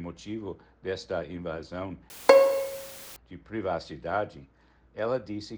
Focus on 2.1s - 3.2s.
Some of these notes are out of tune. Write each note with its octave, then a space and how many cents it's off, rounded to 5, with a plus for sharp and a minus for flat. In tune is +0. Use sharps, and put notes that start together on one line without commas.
C#5 -30